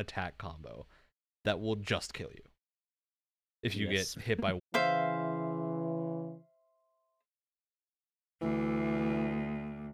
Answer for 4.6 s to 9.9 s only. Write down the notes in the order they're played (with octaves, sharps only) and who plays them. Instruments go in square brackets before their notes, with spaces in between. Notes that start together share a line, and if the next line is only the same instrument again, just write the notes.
[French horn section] C#3 E3 [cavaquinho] C5 E5 F5
[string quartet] D2 [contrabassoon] E3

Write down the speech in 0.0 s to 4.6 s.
attack combo that will just kill you if you Yes. get hit by